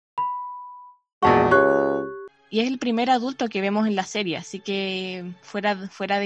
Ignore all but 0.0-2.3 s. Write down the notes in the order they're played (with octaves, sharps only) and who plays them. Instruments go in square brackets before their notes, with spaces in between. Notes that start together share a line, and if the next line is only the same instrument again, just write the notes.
[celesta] B5
[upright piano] A#1 E2 F#4 [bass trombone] G#3 [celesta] A5 C#6
[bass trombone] C#2 [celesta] G4 C#6 F#6 [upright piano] C#5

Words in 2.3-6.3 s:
y es el primer adulto que vemos en la serie, así que fuera, fuera de